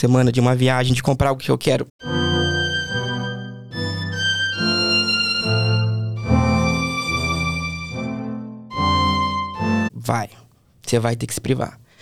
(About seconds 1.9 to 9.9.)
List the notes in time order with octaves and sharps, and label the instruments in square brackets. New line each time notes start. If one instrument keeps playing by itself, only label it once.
[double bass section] F2 D3 F3 B3 [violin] G6
[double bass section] B2 G3 B3
[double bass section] G2 E3 B3 [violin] A6
[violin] G6
[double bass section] G2 F3 A3 [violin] F6
[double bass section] A2 F3 A3
[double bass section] E2 B2 A3 C4 [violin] D6
[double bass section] E2 C3 E3
B2 A3 C4
[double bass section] F2 D3 G3 C4 [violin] C6
[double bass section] G2 F3 A3 [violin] A5